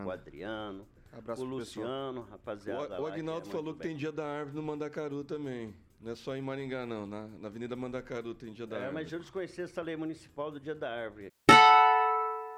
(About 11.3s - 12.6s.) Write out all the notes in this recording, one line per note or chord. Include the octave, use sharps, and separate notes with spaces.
A4 F#5 B5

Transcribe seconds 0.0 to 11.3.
pro Adriano, Abraço o Luciano, rapaziada. O, o Agnaldo é falou que tem dia da árvore no Mandacaru também. Não é só em Maringá, não. Na, na Avenida Mandacaru tem dia da É, árvore. mas eu desconheci essa lei municipal do Dia da Árvore.